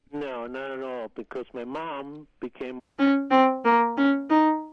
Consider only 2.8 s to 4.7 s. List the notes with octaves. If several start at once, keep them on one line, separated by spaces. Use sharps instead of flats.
C#4
C4
A#3
C#4
D#4